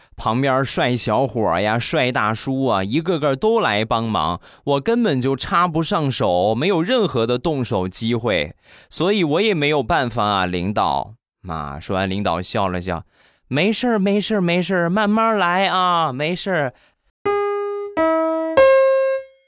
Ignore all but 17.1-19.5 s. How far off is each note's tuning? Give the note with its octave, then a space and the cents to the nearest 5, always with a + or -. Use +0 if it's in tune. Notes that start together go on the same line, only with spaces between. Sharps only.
G#4 -35
E4 -40
C5 +35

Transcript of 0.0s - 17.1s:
旁边帅小伙呀、帅大叔啊，一个个都来帮忙，我根本就插不上手，没有任何的动手机会，所以我也没有办法啊，领导。”妈，说完，领导笑了笑：“没事儿，没事儿，没事儿，慢慢来啊，没事儿，